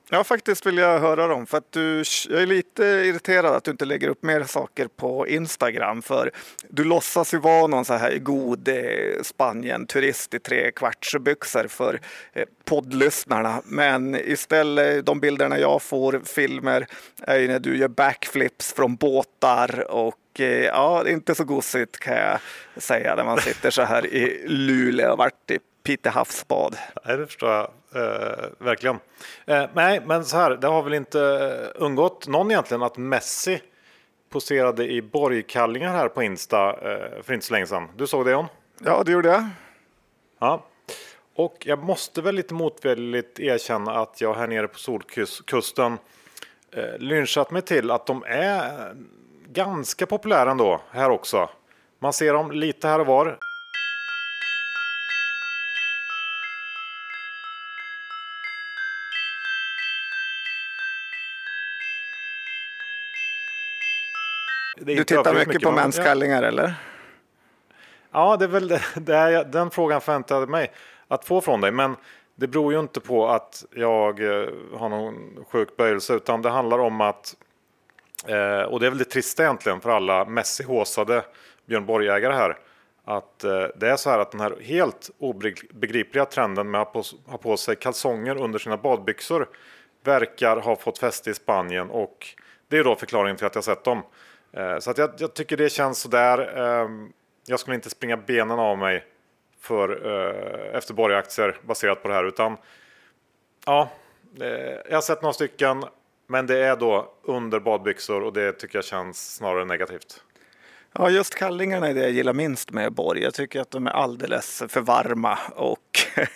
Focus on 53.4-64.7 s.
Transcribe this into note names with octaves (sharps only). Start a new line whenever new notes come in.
F6
G#6 B6 E7 G7
F6
G#6 B6 E7 G7
F6
G#6 B6 E7 G7
F6
G#6 B6 E7 G7
E6
G#6 C7
E6
G#6 C7
E6
G#6 C7
E6
G#6 C7
G6
B6 E7 G7
G6
B6 E7 G7
G6
B6 E7 G7
G6
B6 E7 G7
G#6
C7 E7 G7
G#6
C7 E7 G7
G#6
C7 E7 G7
G#6
C7 E7 G7
E6
G6 A#6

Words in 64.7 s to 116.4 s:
du tittar mycket, mycket på mänskallingar eller? Ja, det är väl det, det är, den frågan förväntade mig att få från dig. Men det beror ju inte på att jag eh, har någon sjuk böjelse utan det handlar om att eh, och det är väl det trista egentligen för alla Messi-håsade Björn Borg-ägare här. Att eh, det är så här att den här helt obegripliga trenden med att ha på, ha på sig kalsonger under sina badbyxor verkar ha fått fäste i Spanien och det är då förklaringen till att jag sett dem. Eh, så att jag, jag tycker det känns sådär. Eh, jag skulle inte springa benen av mig för eh, efter borgaktier baserat på det här. Utan ja, eh, jag har sett några stycken. Men det är då under badbyxor och det tycker jag känns snarare negativt. Ja, just kallingarna är det jag gillar minst med Borg. Jag tycker att de är alldeles för varma och